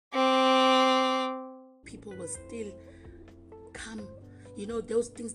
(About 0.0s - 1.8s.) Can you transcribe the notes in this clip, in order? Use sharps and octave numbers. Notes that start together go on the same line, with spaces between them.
C4 D6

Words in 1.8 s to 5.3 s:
people will still come. You know, those things